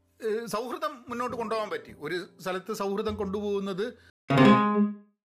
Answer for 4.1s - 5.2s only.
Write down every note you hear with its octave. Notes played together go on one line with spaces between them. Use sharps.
C#3
C3
G#3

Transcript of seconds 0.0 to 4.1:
സൗഹൃദം മുന്നോട്ട് കൊണ്ടുപോകാൻ പറ്റി. ഒരു സ്ഥലത്ത് സൗഹൃദം കൊണ്ടുപോകുന്നത്